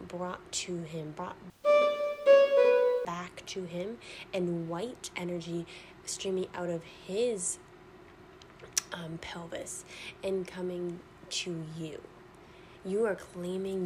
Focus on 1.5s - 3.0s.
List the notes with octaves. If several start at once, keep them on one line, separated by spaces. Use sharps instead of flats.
D5
C#5
B4